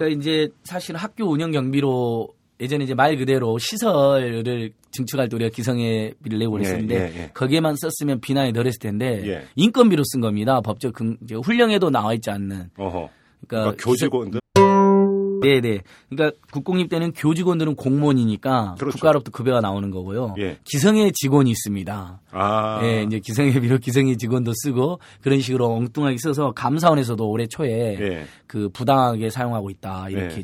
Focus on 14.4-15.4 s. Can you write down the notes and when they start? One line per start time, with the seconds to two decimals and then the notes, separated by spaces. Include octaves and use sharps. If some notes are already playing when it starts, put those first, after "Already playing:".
14.56 G3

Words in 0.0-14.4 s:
그러니까 이제 사실 학교 운영 경비로 예전에 이제 말 그대로 시설을 증축할 때 우리가 기성회비를 내고 그랬었는데 예, 예, 예. 거기에만 썼으면 비난이 덜했을 텐데 예. 인건비로 쓴 겁니다. 법적 근- 훈령에도 나와 있지 않는. 어허. 그러니까, 그러니까 교직원들?